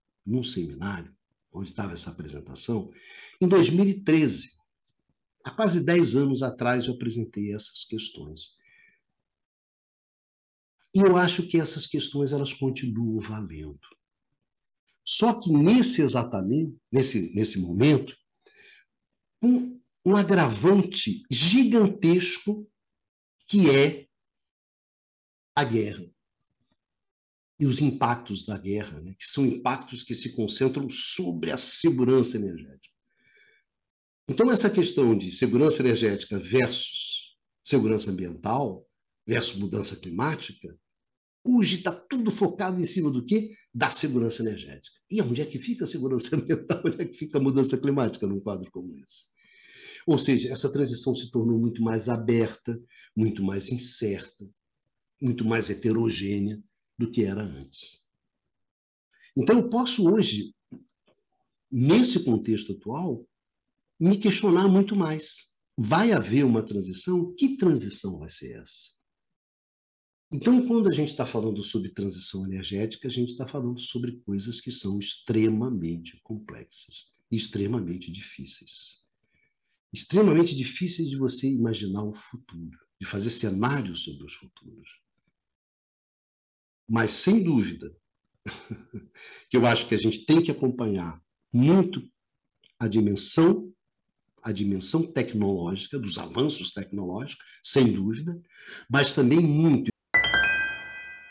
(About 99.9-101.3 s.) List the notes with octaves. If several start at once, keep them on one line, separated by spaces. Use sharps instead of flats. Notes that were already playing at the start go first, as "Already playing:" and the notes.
B6
G7
G6
D#7